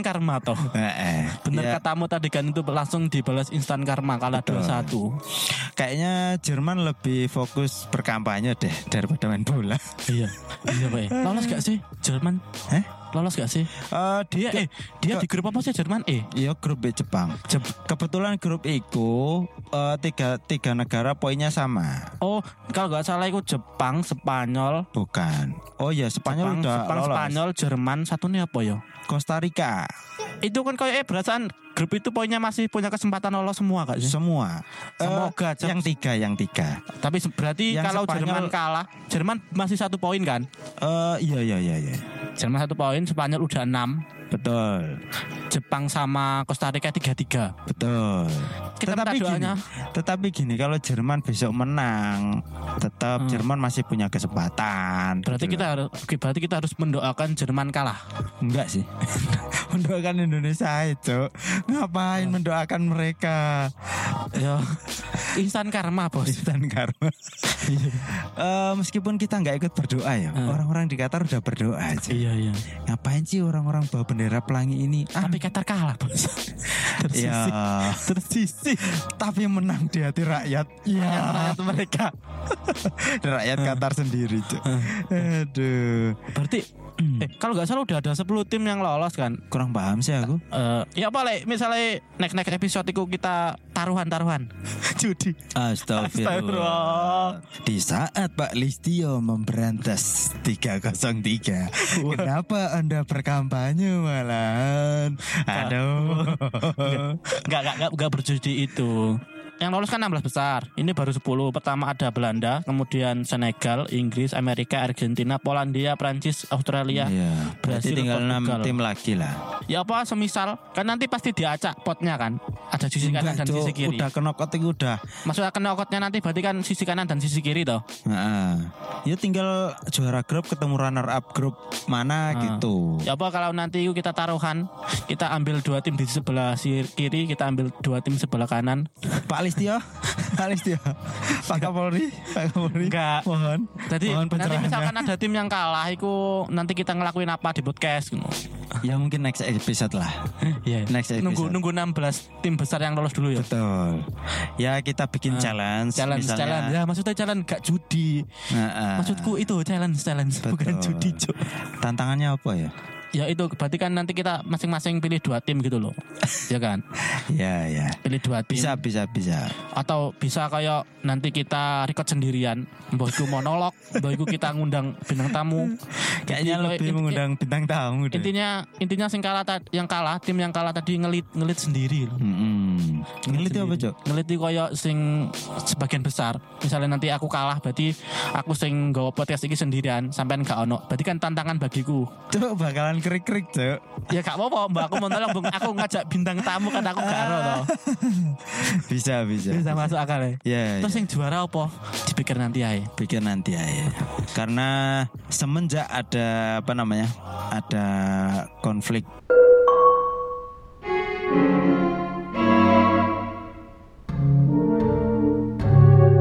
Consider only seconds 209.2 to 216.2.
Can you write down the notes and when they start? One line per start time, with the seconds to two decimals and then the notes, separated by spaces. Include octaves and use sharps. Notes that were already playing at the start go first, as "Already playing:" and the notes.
209.30 B4
209.68 C#6
210.84 F#4 G#4
211.29 D3 F#3 C4 C#4
211.64 F4
212.33 G2 A#3 E4 C#5 F5
214.09 C#3 F3
214.45 A3 D4 A#4
214.80 D#1
215.59 G#2 C#3 F#4 G4 C#5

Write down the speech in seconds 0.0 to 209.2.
karma toh Heeh. bener Ya, katamu tadi kan itu langsung dibalas instan karma kalah Betul. 2-1 Kayaknya Jerman lebih fokus berkampanye deh daripada main bola. iya iya Pak lolos gak sih Jerman Eh? Lolos gak sih Eh, dia ke- eh dia ke- di grup apa sih Jerman eh Iya grup B Jepang. Kebetulan grup itu eh, tiga tiga negara poinnya sama. oh kalau nggak salah itu Jepang Spanyol Bukan. Oh iya Spanyol Jepang, udah Jepang lolos. Spanyol Jerman satu nih apa ya Costa Rica itu kan kayak eh perasaan grup itu poinnya masih punya kesempatan lolos semua gak sih semua. Eh, Semoga, Jep. yang tiga yang tiga. Tapi berarti Yang kalau Spanyol- Jerman kalah, Jerman masih satu poin kan? Eh iya iya iya iya. Jerman satu poin, Spanyol udah enam, Betul. Jepang sama Costa Rica tiga tiga. Betul. Kita tetapi gini, tetapi gini kalau Jerman besok menang, tetap Hmm. Jerman masih punya kesempatan. Berarti gitu kita harus, berarti kita harus mendoakan Jerman kalah. enggak sih. mendoakan Indonesia itu ngapain mendoakan mereka? Ya, instan karma bos. Instan karma. Eh, meskipun kita nggak ikut berdoa ya, Hmm. orang-orang di Qatar udah berdoa aja. Iya iya. Ngapain sih orang-orang bawa bendera pelangi ini? Ah, Tapi Qatar kalah bos. Tersisih. ya, Tersisih. tapi menang di hati rakyat. Ya, Rakyat mereka. rakyat Qatar sendiri, Cuk. Aduh, Berarti, eh, kalau nggak salah udah ada 10 tim yang lolos kan? kurang paham sih aku. Eh, ya apa le, misalnya next next episode itu kita taruhan taruhan judi. Astagfirullah. Di saat Pak Listio memberantas 303 Kenapa Anda berkampanye malahan? Aduh. Enggak, enggak, enggak berjudi itu. Yang lolos kan 16 besar. Ini baru 10. Pertama ada Belanda, kemudian Senegal, Inggris, Amerika, Argentina, Polandia, Prancis, Australia. Iya Berarti tinggal 6 Portugal. tim lagi lah Ya apa semisal kan nanti pasti diacak potnya kan. Ada sisi kanan dan Cuk. sisi kiri. Udah kenokot itu udah Maksudnya knockoutnya nanti berarti kan sisi kanan dan sisi kiri toh. Nah, Ya tinggal juara grup ketemu runner up grup mana Ah. gitu Ya apa kalau nanti kita taruhan, kita ambil dua tim di sebelah kiri, kita ambil dua tim sebelah kanan. Pak Listio Pak Listio Pak Kapolri Pak Kapolri Enggak. Mohon Jadi Mohon nanti misalkan ada tim yang kalah, itu nanti kita ngelakuin apa di podcast. gitu. Ya mungkin next episode lah Iya. Next episode. Nunggu nunggu 16 tim besar yang lolos dulu ya. Betul Ya kita bikin Ah, challenge Challenge, misalnya. challenge. Ya maksudnya challenge gak judi. Nah, ah. Maksudku itu challenge, challenge bukan Betul. judi, Cuk. Tantangannya apa ya? Ya itu berarti kan nanti kita masing-masing pilih dua tim gitu loh. ya kan? Ya ya. Pilih dua tim. Bisa bisa bisa. Atau bisa kayak nanti kita record sendirian. Mbah iku monolog, mbah iku kita ngundang bintang tamu. Kayaknya Jadi, lebih mengundang bintang tamu deh. Intinya intinya sing kalah yang kalah tim yang kalah tadi ngelit ngelit sendiri loh. Mm-mm. Ngelit apa, Cok? Ngeliti koyo sing sebagian besar. Misalnya nanti aku kalah berarti aku sing nggawa podcast iki sendirian sampean gak ono. Berarti kan tantangan bagiku. Cok bakalan krik-krik, Cok. Ya gak apa-apa, Mbak aku mau tolong Bung. Aku ngajak bintang tamu kan aku gak ero toh. Bisa bisa. Bisa masuk akal ya. Ya, Terus ya. yang juara apa? Dipikir nanti aja. pikir nanti aja. Karena semenjak ada apa namanya? Ada konflik